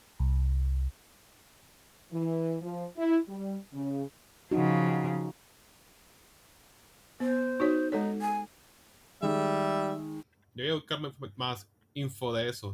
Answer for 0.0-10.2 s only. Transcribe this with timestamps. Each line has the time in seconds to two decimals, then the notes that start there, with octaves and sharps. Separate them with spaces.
0.20 C2
2.12 E3
2.62 F3
2.97 E4
3.28 G3
3.73 C#3
4.51 C#3 F3 D#4 F#4
7.20 B3 C5
7.60 D#4 F#4 C#5
7.92 G#3 D#4 A4 C#5
8.22 G#5
9.22 D#3 G3 G#3 E5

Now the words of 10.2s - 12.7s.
yo voy a buscar más- info de eso.